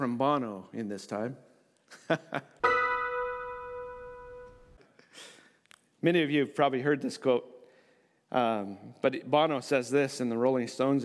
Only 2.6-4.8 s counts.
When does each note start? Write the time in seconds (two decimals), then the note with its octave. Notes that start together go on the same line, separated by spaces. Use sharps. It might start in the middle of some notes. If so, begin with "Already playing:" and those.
2.64 B4 D#6 E6 F#6 B6